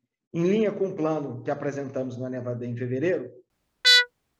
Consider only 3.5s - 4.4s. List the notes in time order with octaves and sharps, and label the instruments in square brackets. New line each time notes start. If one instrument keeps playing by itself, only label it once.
[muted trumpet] B4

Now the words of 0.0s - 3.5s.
Em linha com o plano que apresentamos na Nevada em fevereiro,